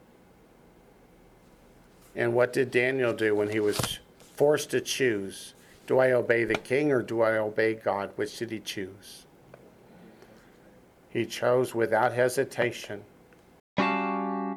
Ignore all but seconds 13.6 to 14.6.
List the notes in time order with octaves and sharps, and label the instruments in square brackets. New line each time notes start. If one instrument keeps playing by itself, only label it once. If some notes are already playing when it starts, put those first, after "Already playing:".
[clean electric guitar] G3 C#4 F#4 G4 F5 A5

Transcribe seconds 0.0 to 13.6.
And what did Daniel do when he was forced to choose? Do I obey the king or do I obey God? Which did he choose? He chose without hesitation